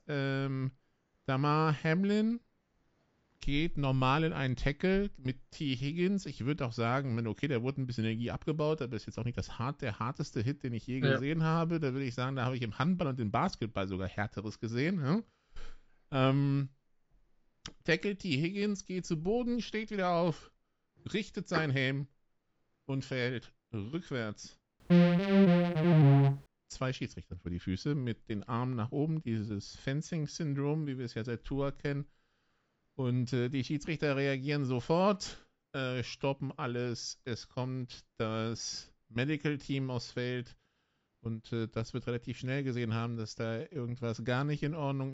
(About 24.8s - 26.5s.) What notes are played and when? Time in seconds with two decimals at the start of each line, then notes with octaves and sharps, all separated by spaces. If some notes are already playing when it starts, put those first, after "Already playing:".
24.90 F3
25.19 G3
25.46 F3
25.75 D#3
25.84 F3
25.92 D#3
26.02 C#3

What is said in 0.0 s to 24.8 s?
Ähm, Damar Hamlin geht normal in einen Tackle mit T. Higgins. Ich würde auch sagen, okay, der wurde ein bisschen Energie abgebaut, aber ist jetzt auch nicht das hart, der harteste Hit, den ich je ja. gesehen habe. Da würde ich sagen, da habe ich im Handball und im Basketball sogar härteres gesehen. Ja? Ähm, Tackle T. Higgins geht zu Boden, steht wieder auf, richtet sein Helm und fällt rückwärts